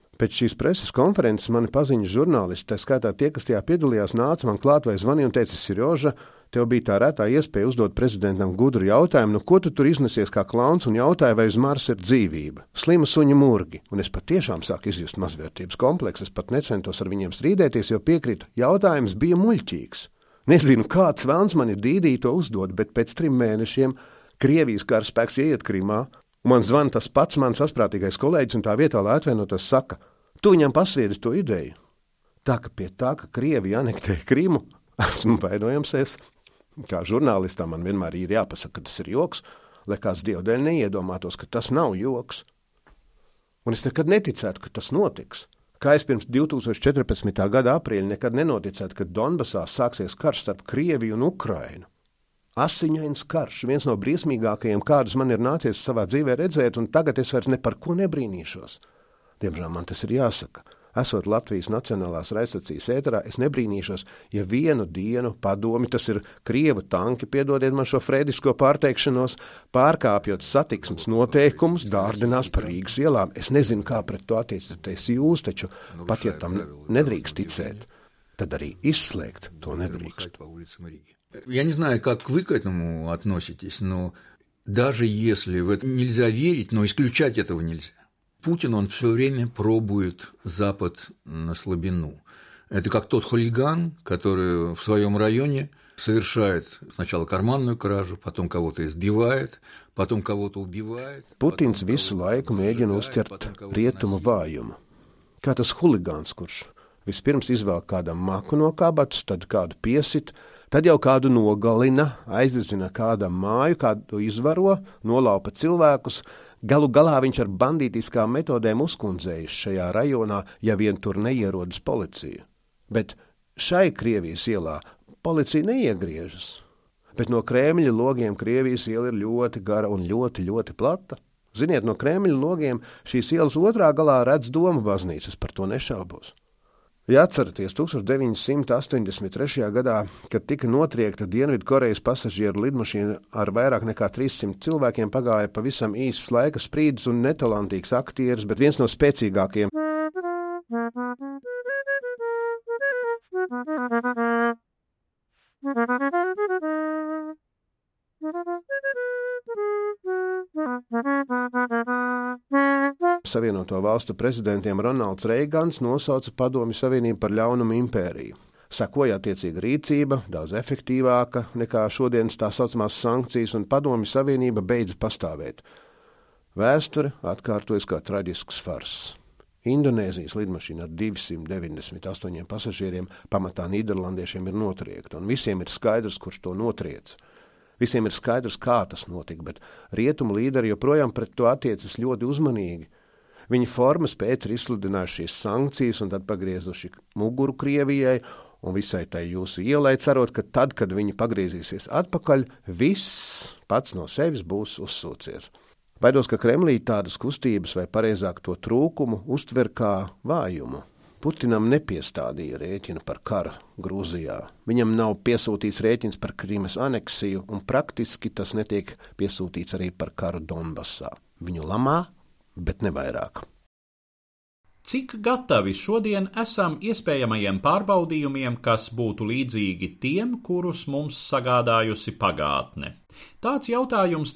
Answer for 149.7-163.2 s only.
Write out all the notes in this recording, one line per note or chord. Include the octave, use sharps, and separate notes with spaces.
D#4
F#4
F4
A#3
B3
C#4
B4
B4
C#5
C#5
B4
A#4
A#4
C#5
B4
A#4
F#4
B3
D#4
B3
A#3
B3
A#3
C#4
A#3
B3
C#4
F4
F#4
G#4
F#4
D#4
D#4
F4
F4
C#5
C#5
B4
A#4
G#4
F#4
D#4
B3
A#3
C#4
B3
B3
A#3
B3
C#4
F4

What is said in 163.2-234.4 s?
Savienoto valstu prezidentiem Ronalds Reigans nosauca Padomju Savienību par ļaunumu impēriju. Sekoja attiecīga rīcība, daudz efektīvāka nekā šodienas tā saucamās sankcijas, un Padomju Savienība beidza pastāvēt. Vēsture atkārtojas kā traģisks fars. Indonēzijas lidmašīna ar 298 pasažieriem, pamatā Nīderlandiešiem, ir notriekta, un visiem ir skaidrs, kurš to notrieca. Visiem ir skaidrs, kā tas notika, bet rietumu līderi joprojām pret to attiecas ļoti uzmanīgi. Viņi formas pēc ir izsludinājuši šīs sankcijas un tad pagriezuši muguru Krievijai un visai tai jūsu ielai, cerot, ka tad, kad viņi pagriezīsies atpakaļ, viss pats no sevis būs uzsūcies. Baidos, ka Kremlī tādas kustības, vai pareizāk to trūkumu, uztver kā vājumu. Putinam nepiestādīja rēķinu par karu Grūzijā. Viņam nav piesūtīts rēķins par Krīmas aneksiju, un praktiski tas netiek piesūtīts arī par karu Donbasā. Viņu lamā, bet ne vairāk. Cik gatavi šodien esam iespējamajiem pārbaudījumiem, kas būtu līdzīgi tiem, kurus mums sagādājusi pagātne? Tāds jautājums